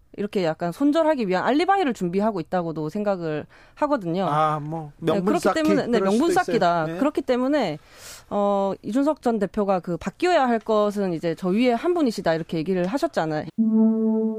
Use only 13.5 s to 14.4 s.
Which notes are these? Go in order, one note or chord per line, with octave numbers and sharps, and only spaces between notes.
A3